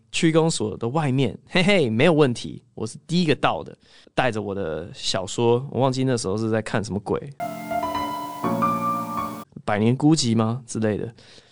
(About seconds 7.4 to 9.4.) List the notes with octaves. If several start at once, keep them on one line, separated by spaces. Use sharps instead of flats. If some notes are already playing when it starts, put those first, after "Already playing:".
Already playing: C3 F3 A3 E5 F5
F5
B5
B5
A#2 F3 A3 C#4 C#6
D6
C#6